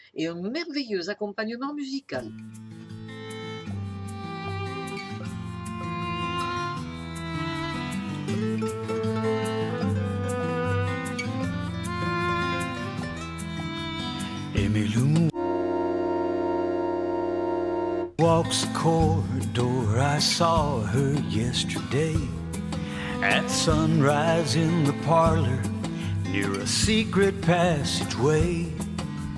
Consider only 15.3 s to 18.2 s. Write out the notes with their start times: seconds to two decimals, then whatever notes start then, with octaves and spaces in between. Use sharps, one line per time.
15.34 F#2 C#4 D#4 F4 A#5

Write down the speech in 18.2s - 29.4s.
walks the corridor. I saw her yesterday at sunrise in the parlor near a secret passageway.